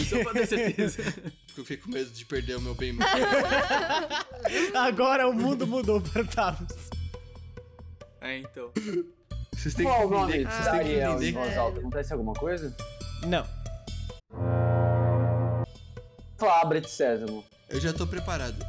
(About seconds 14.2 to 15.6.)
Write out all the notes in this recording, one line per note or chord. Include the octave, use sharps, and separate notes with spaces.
F2 A#2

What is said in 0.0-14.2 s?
Só pra ter certeza. Porque eu fico com medo de perder o meu bem. Agora o mundo mudou para Tavis. é, então. Vocês têm que Qual o nome? entender. Vocês têm que em entender. voz alta. Acontece alguma coisa? Não.